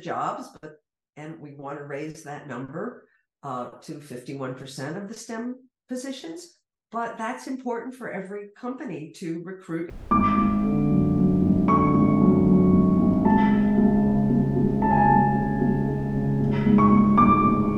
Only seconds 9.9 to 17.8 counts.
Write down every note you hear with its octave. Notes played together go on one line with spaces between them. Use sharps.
G#1 D6
G#1
D3
F#2
F#2
G#1
D3 C#6
G#1
F#2
F#2
G#1
G#1
C#2 A5
G#3
C#2
C#3
C#2
C#2
C#3 A5
G#5
A5
C#2
C#3
C#2
G#3
C#3
A1
G#2
C#6
G#2
G#2 D6
A1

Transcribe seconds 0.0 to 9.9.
jobs, but, and we want to raise that number uh, to 51% of the STEM positions. But that's important for every company to recruit